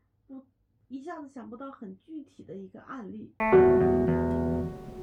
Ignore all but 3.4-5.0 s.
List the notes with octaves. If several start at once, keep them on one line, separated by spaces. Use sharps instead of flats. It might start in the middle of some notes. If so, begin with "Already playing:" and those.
Already playing: A3
E2 F#4
E2
E2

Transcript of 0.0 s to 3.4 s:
不一下子想不到很具体的一个案例。